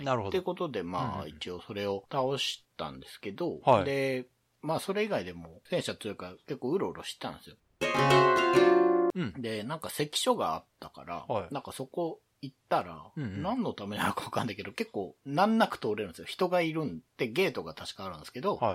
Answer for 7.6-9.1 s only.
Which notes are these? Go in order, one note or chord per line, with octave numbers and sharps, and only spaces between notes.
C5 C#5 D#5
C#3 C4 C#4
F#4 C5 E5 F#5
F4 C5 F5
F#3 D4 F4